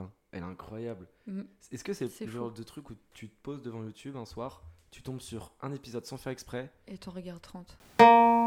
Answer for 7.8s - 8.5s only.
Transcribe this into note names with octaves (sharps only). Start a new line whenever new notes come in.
A#3